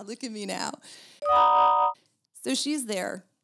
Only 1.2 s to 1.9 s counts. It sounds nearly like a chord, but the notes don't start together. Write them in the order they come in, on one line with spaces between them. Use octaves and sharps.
D5 D#6 F#5 B5 A#5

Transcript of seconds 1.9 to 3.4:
So she's there.